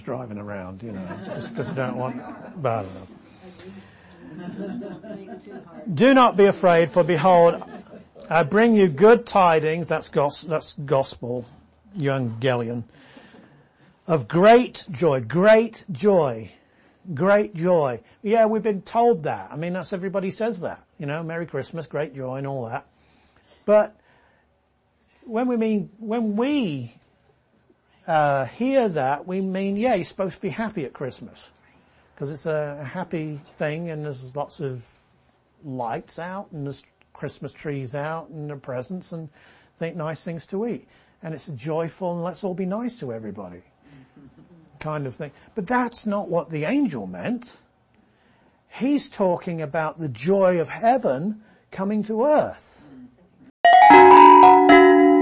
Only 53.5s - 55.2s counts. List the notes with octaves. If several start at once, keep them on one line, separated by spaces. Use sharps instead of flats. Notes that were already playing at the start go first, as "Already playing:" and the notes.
F5
F#5
G#5
D4 F#4 A#5
B5
A#5
F#5
D4 F#4 F5